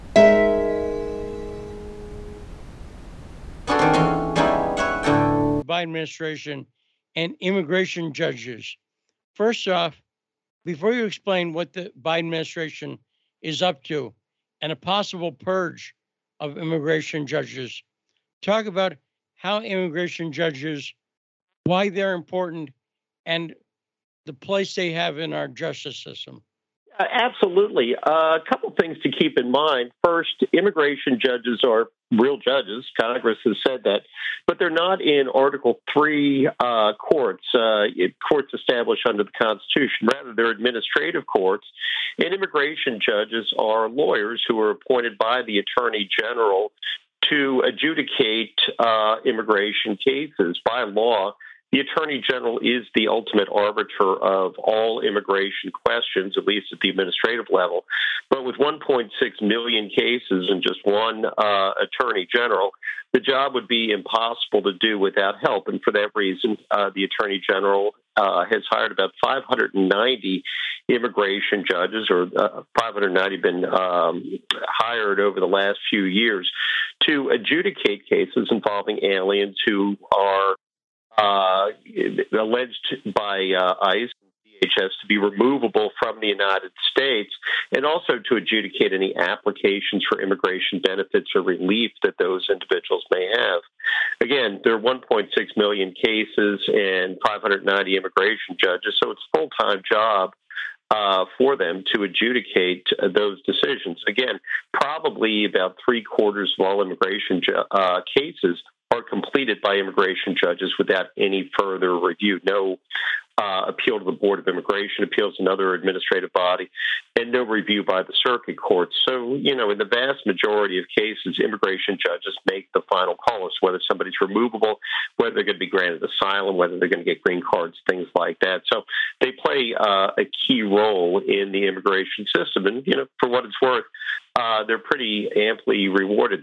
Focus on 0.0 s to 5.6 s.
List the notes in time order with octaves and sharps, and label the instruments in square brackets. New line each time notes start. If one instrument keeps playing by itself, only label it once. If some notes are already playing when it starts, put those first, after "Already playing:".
[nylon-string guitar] G#3 D#4 A#4 [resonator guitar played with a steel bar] E5
[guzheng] B3 C#4 D4 F#4 G#4 A4
D#3 C4
E2 C#4 C6
G3 G#3 B3 C#4 D#4 E4
B4 C#5 E5 F#5
A2 D3 A3 A4 G5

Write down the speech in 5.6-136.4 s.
Biden administration and immigration judges. First off, before you explain what the Biden administration is up to and a possible purge of immigration judges, talk about how immigration judges, why they're important, and the place they have in our justice system. Uh, absolutely. Uh, a couple things to keep in mind. First, immigration judges are real judges. Congress has said that, but they're not in Article Three uh, courts, uh, courts established under the Constitution. Rather, they're administrative courts, and immigration judges are lawyers who are appointed by the Attorney General to adjudicate uh, immigration cases by law the Attorney General is the ultimate arbiter of all immigration questions, at least at the administrative level. But with 1.6 million cases and just one uh, Attorney General, the job would be impossible to do without help. And for that reason, uh, the Attorney General uh, has hired about 590 immigration judges, or uh, 590 been um, hired over the last few years to adjudicate cases involving aliens who are uh, alleged by uh, ICE DHS to be removable from the United States, and also to adjudicate any applications for immigration benefits or relief that those individuals may have. Again, there are 1.6 million cases and 590 immigration judges, so it's a full time job. Uh, for them to adjudicate those decisions. Again, probably about three quarters of all immigration ju- uh, cases are completed by immigration judges without any further review. No uh, appeal to the Board of Immigration Appeals, another administrative body, and no review by the circuit court. So, you know, in the vast majority of cases, immigration judges make the final call as to whether somebody's removable, whether they're going to be granted asylum, whether they're going to get green cards, things like that. So they play uh, a key role in the immigration system. And, you know, for what it's worth, uh, they're pretty amply rewarded.